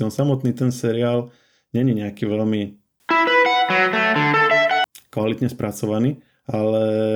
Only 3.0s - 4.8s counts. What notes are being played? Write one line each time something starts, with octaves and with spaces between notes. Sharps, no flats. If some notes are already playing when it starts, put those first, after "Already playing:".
E4
B4
F#5
F#3
A3
D3
A4
E5
F#5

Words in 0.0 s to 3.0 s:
On samotný ten seriál není nejaký veľmi